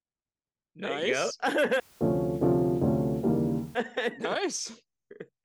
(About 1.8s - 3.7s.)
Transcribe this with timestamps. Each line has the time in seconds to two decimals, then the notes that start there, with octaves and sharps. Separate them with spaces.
2.01 D2 C3 F3 A3 C#4
2.41 D2 C3 F3 A3 C#4
2.81 D2 C3 F3 A3 C#4
3.23 D#2 C#3 E3 G3 A#3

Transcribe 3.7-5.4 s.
Nice.